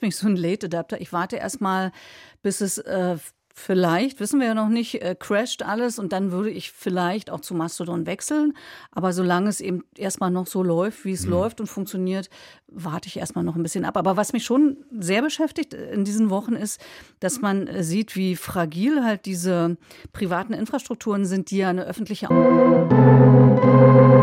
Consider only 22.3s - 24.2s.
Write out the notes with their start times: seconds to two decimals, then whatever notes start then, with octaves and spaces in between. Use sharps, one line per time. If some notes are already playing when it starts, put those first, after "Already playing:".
Already playing: E3 B3 C5
22.90 C3 G#3 B3 A4
23.57 B4
23.62 C3 G#3 B3 C5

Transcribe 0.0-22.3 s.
bin ich so ein Late Adapter. Ich warte erst mal, bis es äh, Vielleicht, wissen wir ja noch nicht, äh, crasht alles und dann würde ich vielleicht auch zu Mastodon wechseln. Aber solange es eben erstmal noch so läuft, wie es mhm. läuft und funktioniert, warte ich erstmal noch ein bisschen ab. Aber was mich schon sehr beschäftigt in diesen Wochen ist, dass man äh, sieht, wie fragil halt diese privaten Infrastrukturen sind, die ja eine öffentliche